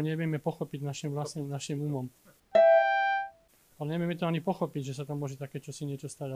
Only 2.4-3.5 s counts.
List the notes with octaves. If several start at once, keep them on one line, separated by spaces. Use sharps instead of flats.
E5 G5